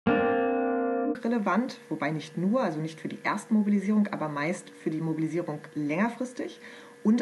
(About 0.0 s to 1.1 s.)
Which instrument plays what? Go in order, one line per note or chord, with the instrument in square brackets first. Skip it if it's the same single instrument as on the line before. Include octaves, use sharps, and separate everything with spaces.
[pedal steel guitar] A#3 C4 D4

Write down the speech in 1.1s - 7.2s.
relevant, wobei nicht nur, also nicht für die Erstmobilisierung, aber meist für die Mobilisierung längerfristig und